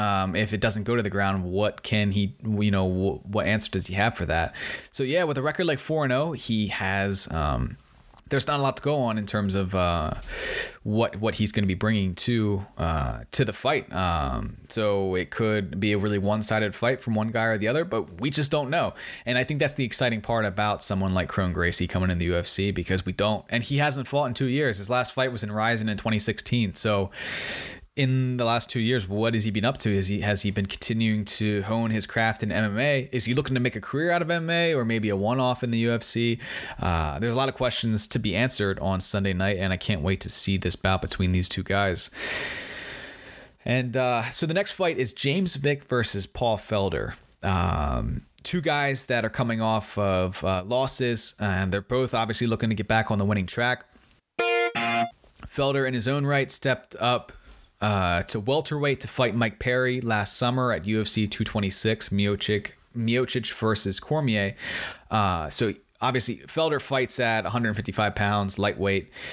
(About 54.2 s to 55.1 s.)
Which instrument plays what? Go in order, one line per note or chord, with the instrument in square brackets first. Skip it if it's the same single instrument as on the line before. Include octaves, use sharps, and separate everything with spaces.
[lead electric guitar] F4 [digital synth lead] A#4
[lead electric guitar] A#2 F4 [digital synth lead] F5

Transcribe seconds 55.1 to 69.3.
Felder, in his own right, stepped up uh, to welterweight to fight Mike Perry last summer at UFC 226, Miocic, Miocic versus Cormier. Uh, so obviously Felder fights at 155 pounds, lightweight,